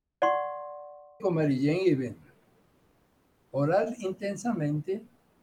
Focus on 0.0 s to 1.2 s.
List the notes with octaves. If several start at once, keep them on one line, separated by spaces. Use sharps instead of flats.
D5 F#5 C6 C#6